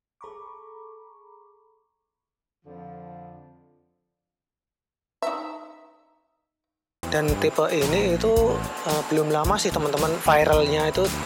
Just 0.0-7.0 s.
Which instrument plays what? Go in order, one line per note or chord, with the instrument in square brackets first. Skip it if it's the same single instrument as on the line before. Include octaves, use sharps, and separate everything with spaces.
[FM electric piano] G#4 A4 A#5 B5 C#6 D6
[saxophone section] F2 D3 F3
[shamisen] D#4 E5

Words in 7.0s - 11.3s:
Dan tipe ini itu uh, belum lama sih teman-teman viralnya itu